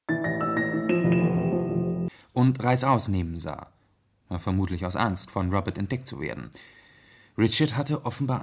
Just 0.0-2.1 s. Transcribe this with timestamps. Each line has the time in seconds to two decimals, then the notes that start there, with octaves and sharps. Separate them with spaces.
0.09 E3 A6
0.24 A1 A#6
0.41 A1 E6
0.56 A2 A#6
0.73 E3
0.89 F3 E7
1.04 F1
1.12 E7
1.21 E2
1.37 C3
1.52 F3
1.69 F1